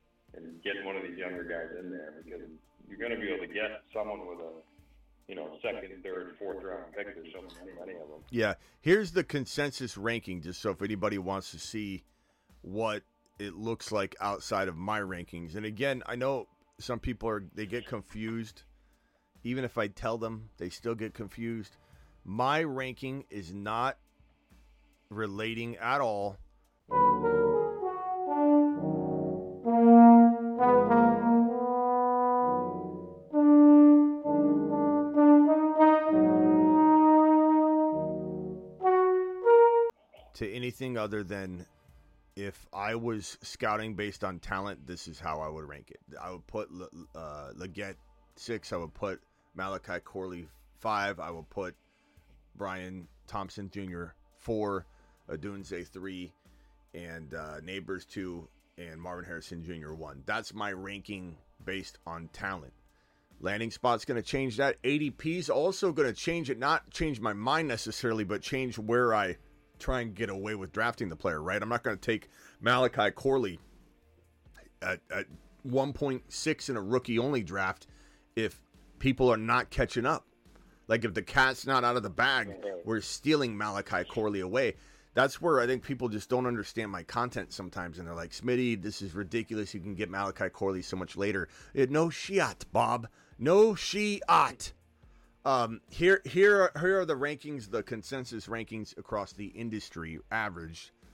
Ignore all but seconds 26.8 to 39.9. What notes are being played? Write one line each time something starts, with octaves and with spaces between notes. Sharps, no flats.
D#2 D3 F#3 B4
A#4
G#4
F#4
D4
G#1 F#2 D#3 F#3
A#3
G#1 G#2 F3 G#3 B3
A#3
A#3
B3
F2 D#3 F#3
D4
F#2 D#3 G#3 D4
D4
D4
D#4
D#4
A#1 G#2 F#3 D#4
D#2 D#3 F#3
F#4
A#4